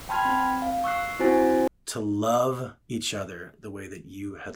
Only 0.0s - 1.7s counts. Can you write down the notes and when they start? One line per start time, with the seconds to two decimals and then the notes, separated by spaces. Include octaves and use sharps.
0.09 G5 A5 B5 C6 F6 G#6
0.25 C4
0.62 F5
0.84 C#6 E6 F#6 C7
1.19 C4 E4 F#4 C5 G#5 A6